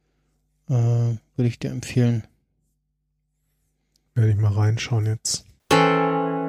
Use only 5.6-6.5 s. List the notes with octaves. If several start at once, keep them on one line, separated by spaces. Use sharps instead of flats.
E3 C#4 A4 C5 G5